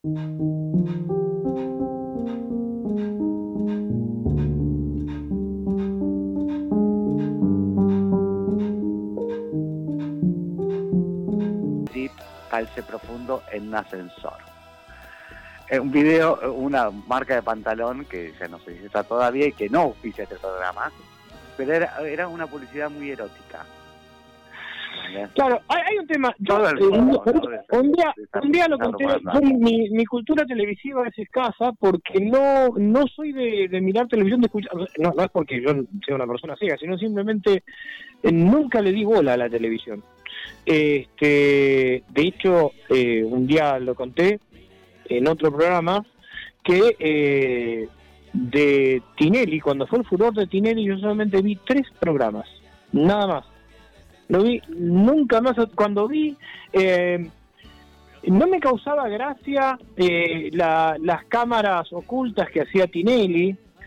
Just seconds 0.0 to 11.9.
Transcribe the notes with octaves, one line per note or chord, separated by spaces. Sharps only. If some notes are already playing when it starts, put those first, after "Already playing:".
D#3
D#3
F3
G4
C4
C4
A#3
A#3
G#3
D#4
G#3
A#2
D2
D3
D3
G3
G3
D4
D4
G#3
D3
G2
G3
G3
G#3
D#4
A#4
D#3
D4
F3
G4
F3
G#3
D3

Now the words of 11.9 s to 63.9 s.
Deep, calce profundo en un ascensor. Eh, un video, eh, una marca de pantalón que ya no si está todavía y que no auspicia este programa, pero era, era una publicidad muy erótica. Claro, hay, hay un tema. Yo, eh, un, día, un día lo conté. yo mi, mi cultura televisiva es escasa porque no no soy de, de mirar televisión, de escuchar. No, no es porque yo sea una persona ciega, sino simplemente eh, nunca le di bola a la televisión. Este, de hecho, eh, un día lo conté en otro programa que eh, de Tinelli, cuando fue el furor de Tinelli, yo solamente vi tres programas, nada más. No vi nunca más. Cuando vi, eh, no me causaba gracia eh, la- las cámaras ocultas que hacía Tinelli.